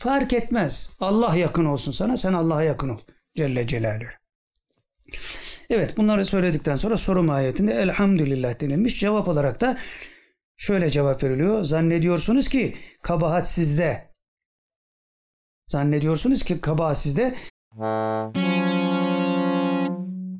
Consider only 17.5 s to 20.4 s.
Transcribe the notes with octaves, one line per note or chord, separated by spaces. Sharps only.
A2
F3 F#3 C#4